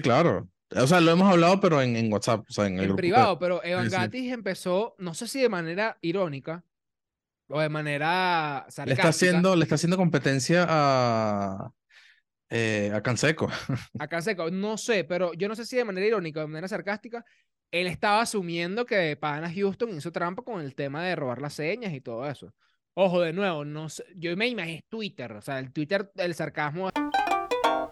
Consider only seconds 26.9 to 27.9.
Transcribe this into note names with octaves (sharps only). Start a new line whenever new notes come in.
D4
G#4 G5
F4 G4
B4
C3 D#3 F5 C#6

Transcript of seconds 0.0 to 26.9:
claro. O sea, lo hemos hablado, pero en, en WhatsApp, o sea, en el en grupo. privado, pero Evan Sí, sí. Gatis empezó, no sé si de manera irónica o de manera Le está sarcástica, haciendo, le está haciendo competencia a, eh, a Canseco. acá seco, no sé, pero yo no sé si de manera irónica o de manera sarcástica, él estaba asumiendo que Pana Houston hizo trampa con el tema de robar las señas y todo eso. Ojo, de nuevo, no sé, yo me imagino Twitter, o sea, el Twitter, el sarcasmo